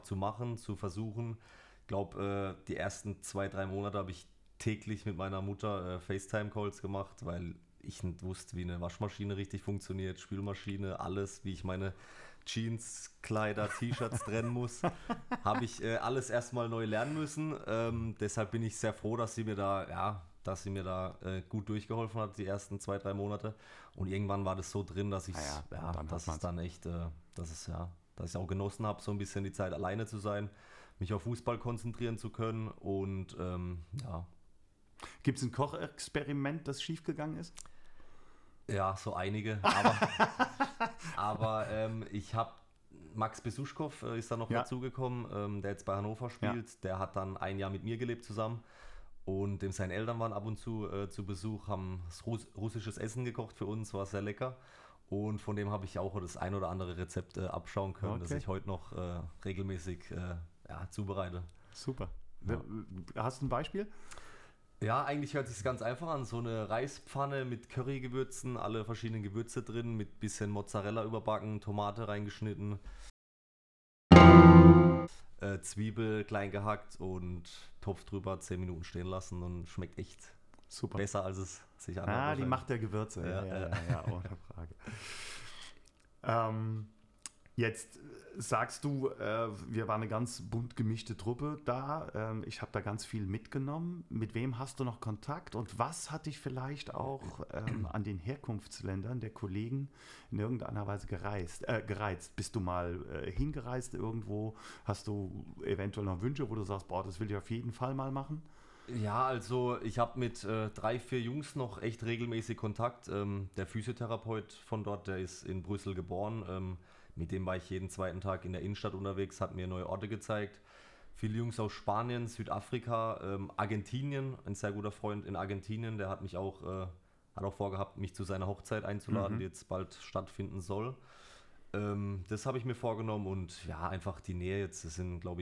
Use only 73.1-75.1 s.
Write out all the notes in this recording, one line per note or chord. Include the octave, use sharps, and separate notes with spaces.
F2 E3 F3